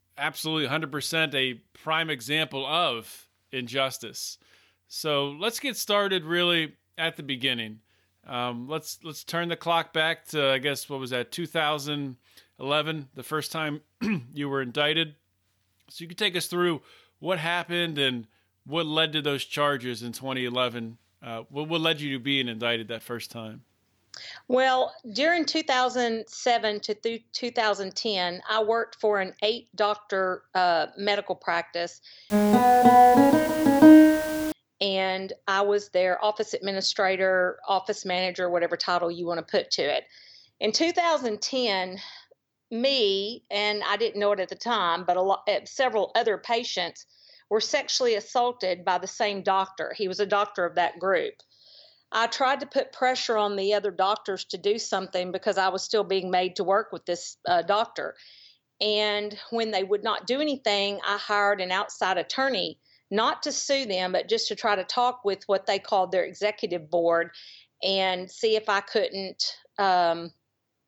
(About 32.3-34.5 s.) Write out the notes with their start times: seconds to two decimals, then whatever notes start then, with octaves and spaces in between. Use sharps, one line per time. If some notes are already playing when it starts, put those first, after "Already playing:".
Already playing: G#3
32.53 B3
32.85 B3
33.17 C#4
33.33 D#4
33.49 D#4
33.66 C#4
33.82 D#4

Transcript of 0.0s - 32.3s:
absolutely 100% a prime example of injustice. So let's get started really at the beginning. Um, let's let's turn the clock back to I guess what was that 2011, the first time you were indicted. So you could take us through what happened and what led to those charges in 2011. Uh, what, what led you to being indicted that first time? Well, during 2007 to 2010, I worked for an eight doctor uh, medical practice,